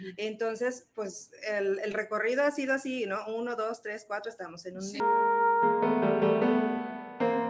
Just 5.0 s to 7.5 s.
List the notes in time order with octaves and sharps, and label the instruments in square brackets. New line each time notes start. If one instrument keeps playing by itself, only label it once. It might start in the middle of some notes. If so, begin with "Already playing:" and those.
Already playing: [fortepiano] G#3 A#3 [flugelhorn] A#4
[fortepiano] G#3 A#3
A3 B3
G3 A3
G3 A3
A3 B3
A#3 C4